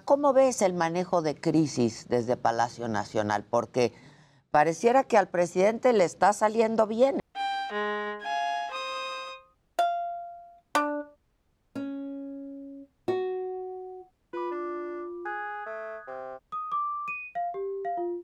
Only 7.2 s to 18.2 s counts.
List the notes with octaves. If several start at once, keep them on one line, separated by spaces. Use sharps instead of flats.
G5
G#3
F5 G#5
C5 D#6
F5
D4
C#4
F#4
F4 B4 D6
D4
G#4 D#6 F#6 G#6
A3
C3
D#6
D6
D#7
F5
G4
F5
F4